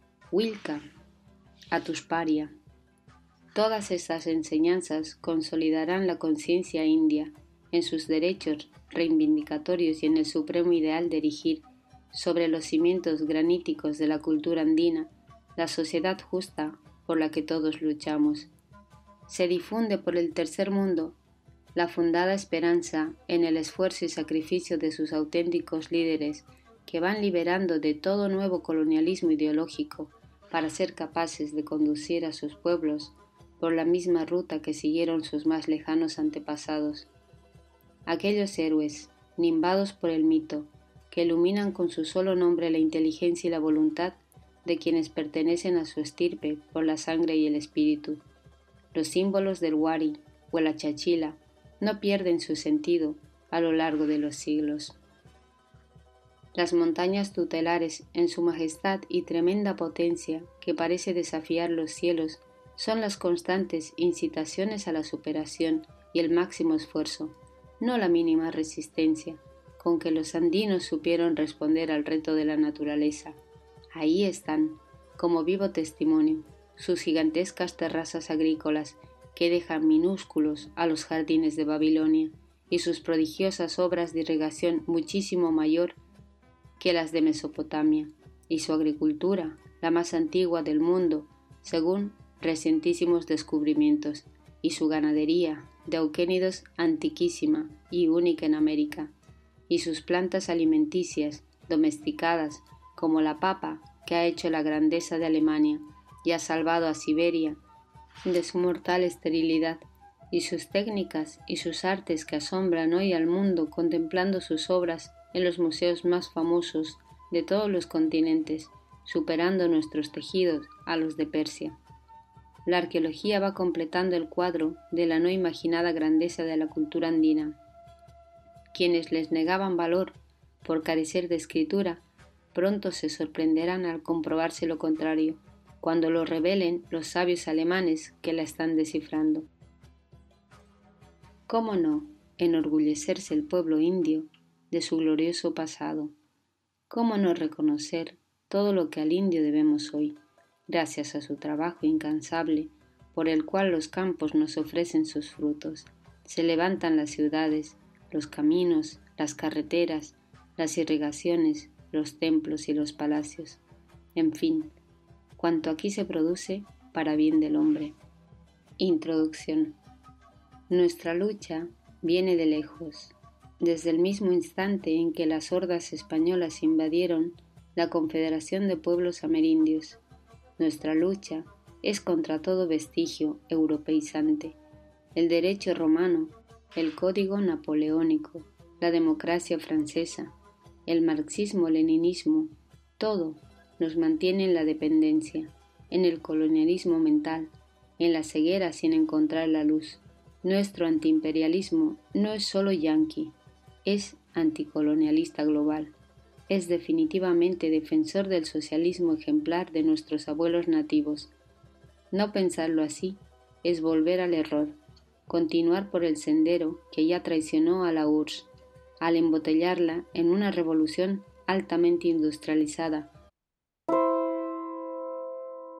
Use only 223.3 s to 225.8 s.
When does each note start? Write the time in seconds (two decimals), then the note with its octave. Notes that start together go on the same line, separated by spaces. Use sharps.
223.89 E4 C5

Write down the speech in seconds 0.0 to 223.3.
Wilca, Atusparia. Todas estas enseñanzas consolidarán la conciencia india en sus derechos reivindicatorios y en el supremo ideal de erigir sobre los cimientos graníticos de la cultura andina la sociedad justa por la que todos luchamos. Se difunde por el tercer mundo la fundada esperanza en el esfuerzo y sacrificio de sus auténticos líderes que van liberando de todo nuevo colonialismo ideológico para ser capaces de conducir a sus pueblos por la misma ruta que siguieron sus más lejanos antepasados. Aquellos héroes, nimbados por el mito, que iluminan con su solo nombre la inteligencia y la voluntad de quienes pertenecen a su estirpe por la sangre y el espíritu. Los símbolos del Wari o la chachila no pierden su sentido a lo largo de los siglos. Las montañas tutelares, en su majestad y tremenda potencia que parece desafiar los cielos, son las constantes incitaciones a la superación y el máximo esfuerzo, no la mínima resistencia, con que los andinos supieron responder al reto de la naturaleza. Ahí están, como vivo testimonio, sus gigantescas terrazas agrícolas que dejan minúsculos a los jardines de Babilonia y sus prodigiosas obras de irrigación muchísimo mayor que las de Mesopotamia, y su agricultura, la más antigua del mundo, según recientísimos descubrimientos, y su ganadería, de auquénidos antiquísima y única en América, y sus plantas alimenticias, domesticadas, como la papa, que ha hecho la grandeza de Alemania y ha salvado a Siberia de su mortal esterilidad, y sus técnicas y sus artes que asombran hoy al mundo contemplando sus obras en los museos más famosos de todos los continentes, superando nuestros tejidos a los de Persia. La arqueología va completando el cuadro de la no imaginada grandeza de la cultura andina. Quienes les negaban valor por carecer de escritura, pronto se sorprenderán al comprobarse lo contrario, cuando lo revelen los sabios alemanes que la están descifrando. ¿Cómo no enorgullecerse el pueblo indio de su glorioso pasado. ¿Cómo no reconocer todo lo que al indio debemos hoy, gracias a su trabajo incansable, por el cual los campos nos ofrecen sus frutos? Se levantan las ciudades, los caminos, las carreteras, las irrigaciones, los templos y los palacios. En fin, cuanto aquí se produce para bien del hombre. Introducción. Nuestra lucha viene de lejos, desde el mismo instante en que las hordas españolas invadieron la Confederación de Pueblos Amerindios. Nuestra lucha es contra todo vestigio europeizante, el derecho romano, el código napoleónico, la democracia francesa, el marxismo-leninismo, todo nos mantiene en la dependencia, en el colonialismo mental, en la ceguera sin encontrar la luz. Nuestro antiimperialismo no es solo yanqui, es anticolonialista global. Es definitivamente defensor del socialismo ejemplar de nuestros abuelos nativos. No pensarlo así es volver al error, continuar por el sendero que ya traicionó a la URSS, al embotellarla en una revolución altamente industrializada,